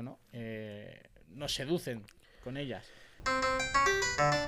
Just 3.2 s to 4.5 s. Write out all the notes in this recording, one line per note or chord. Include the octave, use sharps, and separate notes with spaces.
C4
C4
G5
C#4
G4
B4
D3
D4